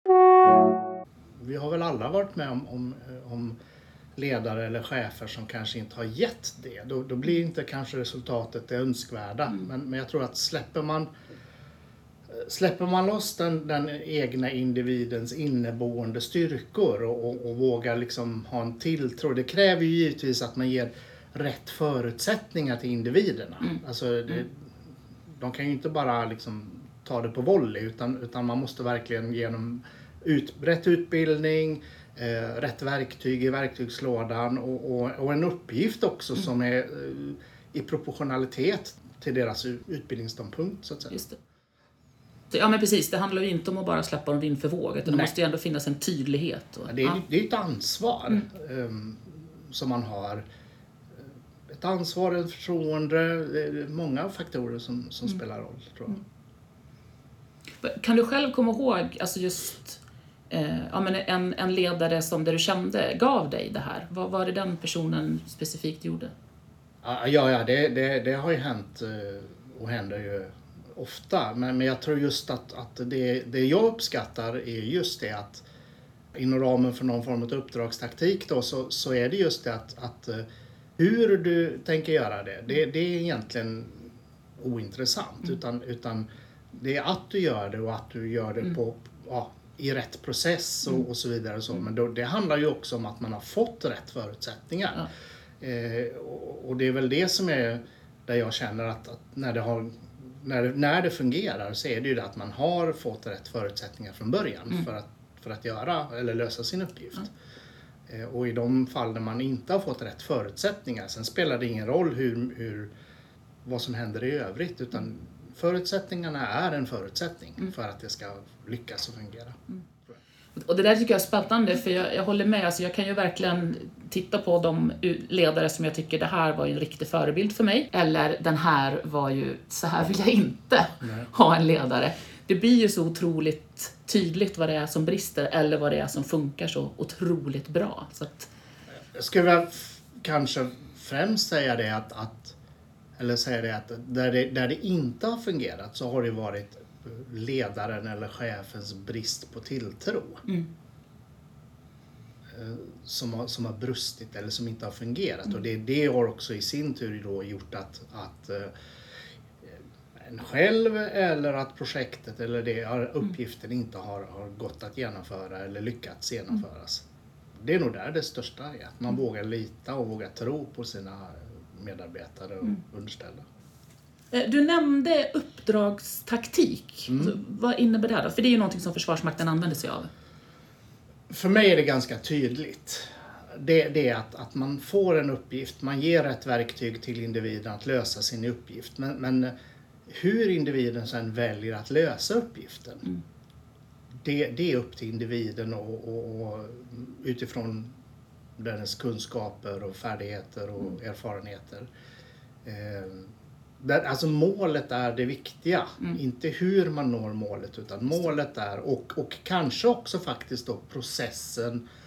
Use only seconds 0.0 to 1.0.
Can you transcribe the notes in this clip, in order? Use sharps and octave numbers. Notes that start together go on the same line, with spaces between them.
F#4
A2 F#3 A3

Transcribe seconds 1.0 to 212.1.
Vi har väl alla varit med om, om, om ledare eller chefer som kanske inte har gett det. Då, då blir inte kanske resultatet det önskvärda. Men, men jag tror att släpper man Släpper man loss den, den egna individens inneboende styrkor och, och, och vågar liksom ha en tilltro. Det kräver ju givetvis att man ger rätt förutsättningar till individerna. Alltså det, De kan ju inte bara liksom ta det på volley utan, utan man måste verkligen genom ut, rätt utbildning, eh, rätt verktyg i verktygslådan och, och, och en uppgift också som är eh, i proportionalitet till deras utbildningsståndpunkt så att säga. Det. Ja men precis, det handlar ju inte om att bara släppa dem vind för våg, utan det Nej. måste ju ändå finnas en tydlighet. Och, Ja, Det är, ja. det är ett ansvar ehm, som man har. Ett ansvar, ett förtroende, det många faktorer som, som spelar roll tror jag. Kan du själv komma ihåg, alltså just eh, ja, men en, en ledare som där du kände gav dig det här? Vad var det den personen specifikt gjorde? Ja, ja, det, det, det har ju hänt eh, och händer ju ofta. Men, men jag tror just att, att det, det jag uppskattar är just det att inom ramen för någon form av uppdragstaktik då, så, så är det just det att, att eh, hur du tänker göra det, det, det är egentligen ointressant. Utan, utan det är att du gör det och att du gör det på, ja, i rätt process och, och så vidare. Och så. Men då, det handlar ju också om att man har fått rätt förutsättningar. Eh, och, och det är väl det som är där jag känner att, att när, det har, när, det- när det fungerar så är det ju det att man har fått rätt förutsättningar från början för, att, för att göra eller lösa sin uppgift. Eh, och i de fall där man inte har fått rätt förutsättningar, sen spelar det ingen roll hur, hur, vad som händer i övrigt utan förutsättningarna är en förutsättning för att det ska lyckas och fungera. Och det där tycker jag är spännande, för jag, jag håller med. Alltså jag kan ju verkligen titta på de ledare som jag tycker det här var ju en riktig förebild för mig. Eller den här var ju, så här vill jag inte ha en ledare. Det blir ju så otroligt tydligt vad det är som brister eller vad det är som funkar så otroligt bra. Så att, Jag skulle väl kanske främst säga det att, att eller säga det att där det, där det inte har fungerat så har det varit ledaren eller chefens brist på tilltro. eh, som har, som har brustit eller som inte har fungerat. Och det, det har också i sin tur då gjort att, att eh, en själv eller att projektet eller det, uppgiften inte har, har gått att genomföra eller lyckats genomföras. Det är nog där det största är. Att man vågar lita och vågar tro på sina medarbetare och underställda. Eh, Du nämnde uppdragstaktik. Alltså, vad innebär det då? För det är ju någonting som Försvarsmakten använder sig av. För mig är det ganska tydligt. Det, det är att, att man får en uppgift, man ger ett verktyg till individen att lösa sin uppgift. Men, men hur individen sen väljer att lösa uppgiften, det, det är upp till individen och, och, och utifrån dennes kunskaper och färdigheter och erfarenheter. Eh, där, alltså målet är det viktiga, inte hur man når målet utan målet är och, och kanske också faktiskt då processen